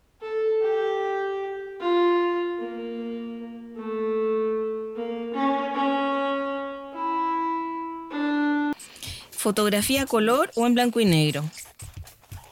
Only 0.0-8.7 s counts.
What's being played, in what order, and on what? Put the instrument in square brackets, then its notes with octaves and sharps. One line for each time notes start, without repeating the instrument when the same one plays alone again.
[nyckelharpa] A4
G4
F4
A#3
A3
A#3
C#4
C#4
E4
D4